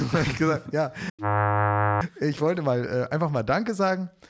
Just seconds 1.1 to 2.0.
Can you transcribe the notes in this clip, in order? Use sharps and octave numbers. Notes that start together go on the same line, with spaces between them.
G#2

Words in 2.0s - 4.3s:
ich wollte mal äh, einfach mal Danke sagen